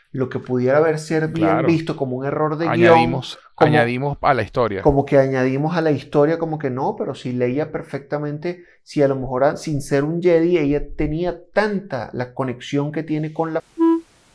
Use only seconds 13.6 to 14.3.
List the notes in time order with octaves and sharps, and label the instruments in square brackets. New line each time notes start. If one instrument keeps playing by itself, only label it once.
[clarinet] E4